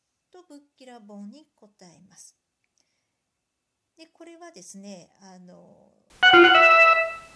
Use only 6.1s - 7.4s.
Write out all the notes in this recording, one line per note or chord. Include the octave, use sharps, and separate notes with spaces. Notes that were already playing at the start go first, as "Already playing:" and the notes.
F#5
F4
F#5
E5